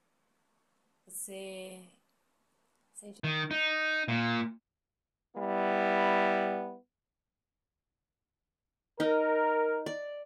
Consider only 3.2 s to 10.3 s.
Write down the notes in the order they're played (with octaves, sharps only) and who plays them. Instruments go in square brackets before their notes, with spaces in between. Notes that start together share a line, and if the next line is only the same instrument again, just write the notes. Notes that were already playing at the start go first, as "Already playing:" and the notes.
[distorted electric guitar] D#3
D#4
A#2
[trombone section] G3 B3 E4
[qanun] D#4 [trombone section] A#4
[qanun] D5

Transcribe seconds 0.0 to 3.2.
Você sente